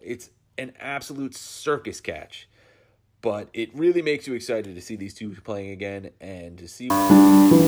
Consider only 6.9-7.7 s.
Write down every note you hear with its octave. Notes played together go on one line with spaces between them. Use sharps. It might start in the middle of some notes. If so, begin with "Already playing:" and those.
Already playing: G2
G3 D4
E3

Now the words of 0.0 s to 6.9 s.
It's an absolute circus catch. But it really makes you excited to see these two playing again and to see